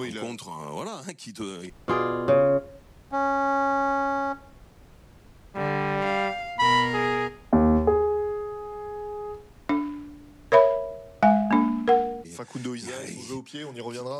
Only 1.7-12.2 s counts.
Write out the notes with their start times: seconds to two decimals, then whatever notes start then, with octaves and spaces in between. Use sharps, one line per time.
1.88 B2 F4 G#4 D5
2.28 C#3
3.12 C#4
5.56 D3 G3
6.05 F5
6.59 B2 A#4 B5
6.94 G#4
7.53 D#2
7.87 G#4
9.69 D4
10.52 A#4 C#5 E5 B5
11.23 G#3 E5 G#5
11.51 A#3 D4
11.88 A#4 F#5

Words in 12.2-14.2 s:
Facundo Isaac, on au pied, on y reviendra.